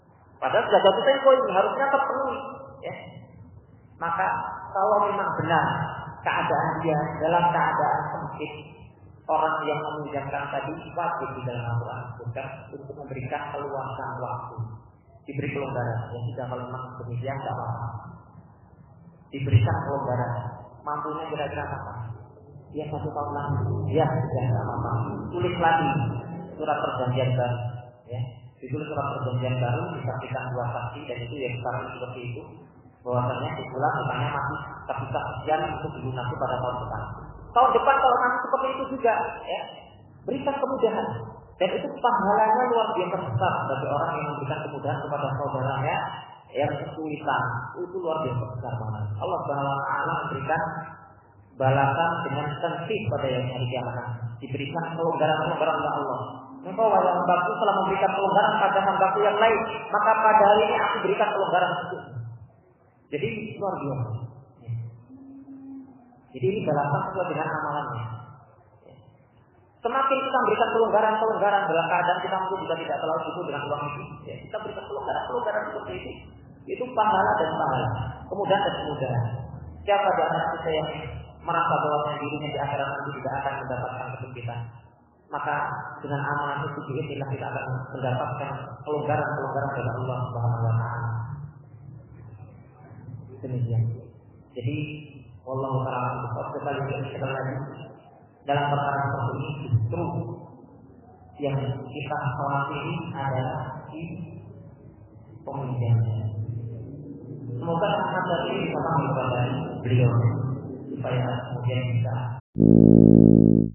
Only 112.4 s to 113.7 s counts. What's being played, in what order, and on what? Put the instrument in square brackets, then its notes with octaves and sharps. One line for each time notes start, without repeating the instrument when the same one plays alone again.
[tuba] A1